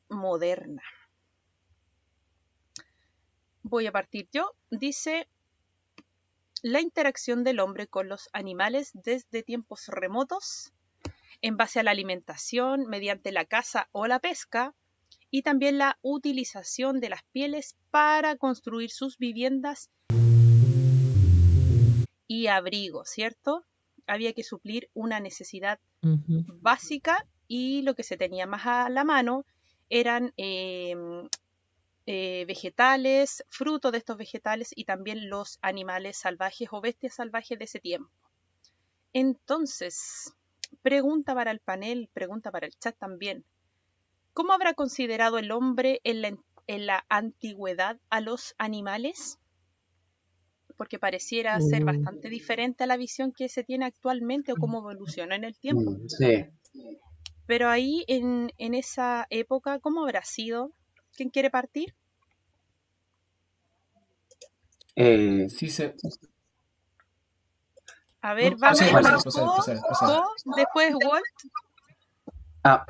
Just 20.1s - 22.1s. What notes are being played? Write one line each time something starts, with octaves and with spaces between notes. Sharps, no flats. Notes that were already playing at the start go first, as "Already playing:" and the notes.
Already playing: A#2
C3
G2
F2
C3
A#2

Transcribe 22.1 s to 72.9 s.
y abrigos, ¿cierto? Había que suplir una necesidad básica y lo que se tenía más a la mano eran eh, eh, vegetales, frutos de estos vegetales y también los animales salvajes o bestias salvajes de ese tiempo. Entonces, pregunta para el panel, pregunta para el chat también. ¿Cómo habrá considerado el hombre en la, en la antigüedad a los animales? Porque pareciera ser Mm. bastante diferente a la visión que se tiene actualmente o cómo evolucionó en el tiempo. Mm, Sí. Pero ahí en, en esa época, ¿cómo habrá sido? ¿Quién quiere partir? Eh, Sí, se. A ver, No, vamos procede, procede. Co, después Walt. Ah,